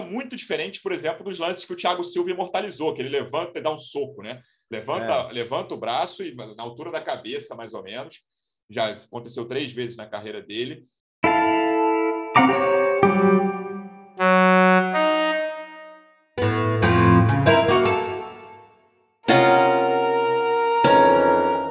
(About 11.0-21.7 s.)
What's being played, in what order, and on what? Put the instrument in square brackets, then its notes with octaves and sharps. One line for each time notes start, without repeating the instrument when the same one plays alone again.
[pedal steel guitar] E4 A4 F5 A5
C4 F5 F#5 A#5 D6
G4 C5 C#5
F#3 G3 G4
[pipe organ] F#3
D#4
[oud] A2 B3
F2 A2 F3
C#3
C4 E4 A#4
A#3 F#4
A4
[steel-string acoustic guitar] C3 F#5 [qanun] C#4 F4 D#5 [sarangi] A#4
[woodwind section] F2 D#3 E3 [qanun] C#4 [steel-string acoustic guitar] G#5 A#5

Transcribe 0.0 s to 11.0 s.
muito diferente, por exemplo, dos lances que o Thiago Silva imortalizou, que ele levanta e dá um soco, né? Levanta, é. levanta o braço e na altura da cabeça, mais ou menos. Já aconteceu três vezes na carreira dele